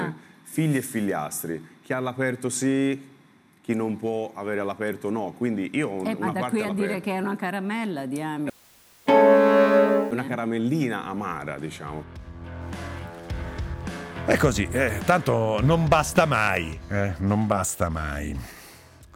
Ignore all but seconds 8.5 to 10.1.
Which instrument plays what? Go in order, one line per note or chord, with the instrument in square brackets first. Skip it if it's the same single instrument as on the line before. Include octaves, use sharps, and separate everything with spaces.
[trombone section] G#3 A3 [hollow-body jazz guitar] C#4 A4 [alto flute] C#5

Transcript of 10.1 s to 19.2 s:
È una caramellina amara, diciamo. È così, eh, tanto non basta mai, eh, non basta mai.